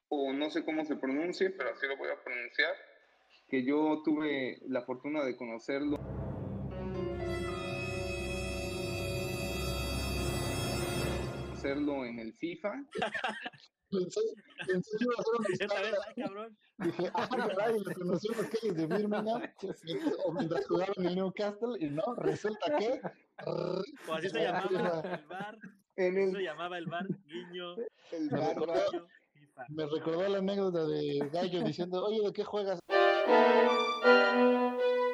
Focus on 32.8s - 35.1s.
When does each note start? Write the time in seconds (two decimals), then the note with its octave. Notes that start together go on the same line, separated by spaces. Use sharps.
32.91 F4 G4 D5 D#5
33.28 A#3 B3 D#4 A4 A#4 E5
33.67 D6
34.03 B3 G4 B4 D5 D#5 F6
34.33 B3
34.79 B4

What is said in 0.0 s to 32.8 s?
o no sé cómo se pronuncie, pero así lo voy a pronunciar, que yo tuve la fortuna de conocerlo. Hacerlo en el FIFA. pensé, pensé que iba a ser una historia. cabrón. Dije, ah, caray, lo conocí en las calles de Birmingham o mientras jugaba en el Newcastle y no, resulta que... O así se llamaba el bar. En Así el, se llamaba el bar, guiño. el bar, guiño. Me recordó la anécdota de Gallo diciendo, oye, ¿de qué juegas?